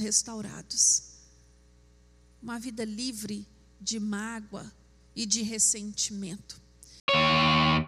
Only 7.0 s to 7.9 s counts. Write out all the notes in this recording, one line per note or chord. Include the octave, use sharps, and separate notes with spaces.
D#2 C#5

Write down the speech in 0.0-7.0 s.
restaurados. Uma vida livre de mágoa e de ressentimento.